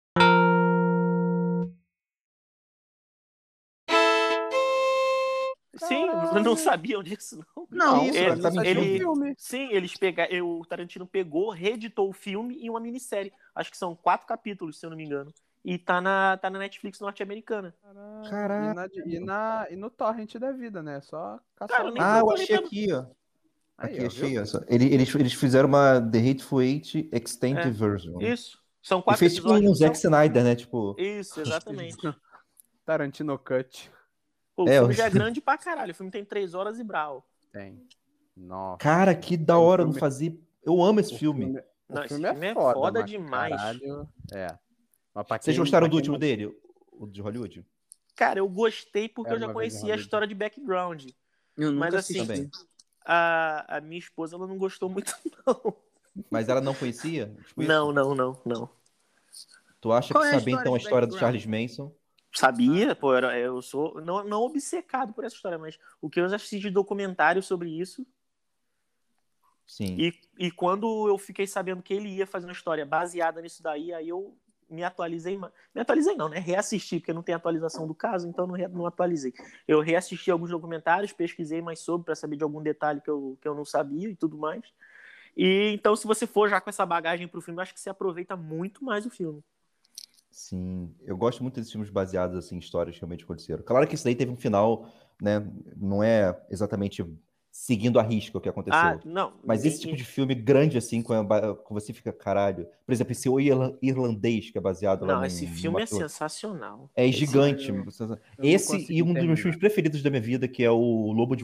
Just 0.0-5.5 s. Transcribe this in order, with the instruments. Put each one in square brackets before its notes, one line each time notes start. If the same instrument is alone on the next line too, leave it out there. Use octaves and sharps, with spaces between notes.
[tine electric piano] F3 A#4
[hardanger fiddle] E4 A4
C5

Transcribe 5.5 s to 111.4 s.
Sim, Caralho. não sabiam disso, não. Não, isso, ele- tá ele- filme. Sim, eles pegaram. O Tarantino pegou, reeditou o filme em uma minissérie. Acho que são quatro capítulos, se eu não me engano. E tá na, tá na Netflix norte-americana. Caralho. E, na, e, na- e no torrent da vida, né? Só caçar Cara, Ah, eu achei aqui, ó. Aí, Aqui, ó, achei. ó, só- Ele- Eles, eles fizeram uma The Hateful Eight Extended É, Version. Isso. São E quatro fez tipo episódios. um Zack são- Snyder, né? Tipo, Isso, exatamente. Tarantino Cut. Pô, o É, filme eu- já é grande pra caralho. O filme tem três horas e brau. Tem. Nossa. cara, que da hora, eu não filme- fazia. Eu amo esse O filme. o Não, esse filme filme é foda mas demais. Caralho, é. Mas pra Vocês quem- gostaram do quem último dele? O de Hollywood? Cara, eu gostei porque eu já conhecia a história de background. Eu nunca Mas assim. A, a minha esposa ela não gostou muito, não. Mas ela não conhecia? Tipo? Não, não, não, não. Tu acha Qual que é sabia então a história do? Charles Manson? Sabia, pô, era, eu sou não, não obcecado por essa história, mas o que eu já assisti de documentário sobre isso Sim. e, e quando eu fiquei sabendo que ele ia fazer uma história baseada nisso daí, aí eu me atualizei, me atualizei não, né? Reassisti, porque não tem atualização do caso, então não, re- não atualizei. Eu reassisti alguns documentários, pesquisei mais sobre para saber de algum detalhe que eu, que eu não sabia e tudo mais. E então, se você for já com essa bagagem pro filme, eu acho que você aproveita muito mais o filme. Sim, eu gosto muito desses filmes baseados assim, em histórias que realmente aconteceram. Claro que isso daí teve um final, né? Não é exatamente seguindo a risca o que aconteceu. Ah, não. Mas esse e- tipo de filme grande, assim, com, a com você fica, caralho. Por exemplo, esse O Irla- Irlandês, que é baseado lá Não, num- esse numa filme é sensacional. É Esse gigante. eu- eu Esse e um dos meus filmes preferidos da minha vida, que é o Lobo de